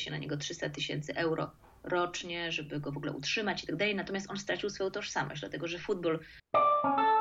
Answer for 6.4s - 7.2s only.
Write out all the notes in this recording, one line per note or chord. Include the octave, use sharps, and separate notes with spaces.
D5
C#4
A4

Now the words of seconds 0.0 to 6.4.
się na niego 300 tysięcy euro rocznie, żeby go w ogóle utrzymać i tak dalej. Natomiast on stracił swoją tożsamość, dlatego że futbol